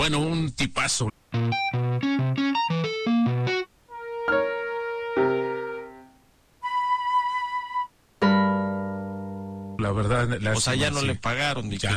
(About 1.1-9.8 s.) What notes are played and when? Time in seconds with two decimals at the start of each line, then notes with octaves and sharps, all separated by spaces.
1.34 A#2
1.52 G5
1.74 B2
2.03 C#4
2.19 C3
2.38 C#4
2.55 A#5
2.70 E3
2.84 A4
3.06 A#3
3.26 B2
3.47 F#4
3.90 A#4
4.28 C#5 F6
5.17 C3
6.62 B5
8.22 G2 A#4 B5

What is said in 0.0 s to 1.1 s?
bueno, un tipazo,